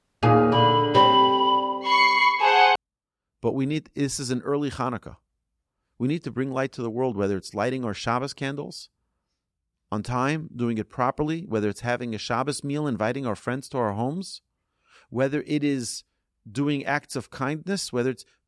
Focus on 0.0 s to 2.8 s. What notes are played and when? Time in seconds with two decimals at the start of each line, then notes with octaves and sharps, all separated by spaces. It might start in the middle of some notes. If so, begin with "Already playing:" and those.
0.22 D#2 A#2 G#4
0.52 D3 B5
0.95 G3 C4 B5
1.85 B5 C#6 C7
2.40 G#4 C5 F#5 A5